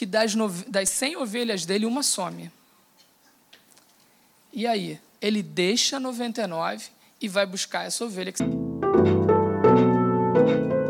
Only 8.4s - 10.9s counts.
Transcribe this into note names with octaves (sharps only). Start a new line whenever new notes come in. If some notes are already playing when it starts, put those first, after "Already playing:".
Already playing: E2 C3 E3 A3
G4
G2 E3 A3 F#4
A4
B2 F#3 C4 A4
D#3 A3 C4 B4
C5